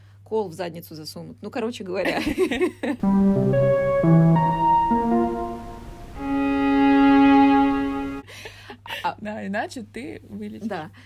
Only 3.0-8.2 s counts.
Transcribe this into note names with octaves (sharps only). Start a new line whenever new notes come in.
G3
C3
C#5
E3
A#5
A#3
F4
C#4 G#4